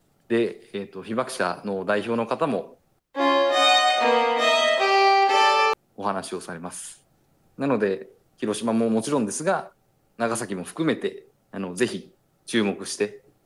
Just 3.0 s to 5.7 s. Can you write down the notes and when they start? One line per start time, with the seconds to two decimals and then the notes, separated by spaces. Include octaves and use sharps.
3.15 C#4 F4
3.51 D#5 F#5
4.00 A#3 B3
4.38 D#5 E5
4.79 G4
5.29 A4 D5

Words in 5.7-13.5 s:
お話をされます。なので、広島ももちろんですが、長崎も含めて、あの、ぜひ注目して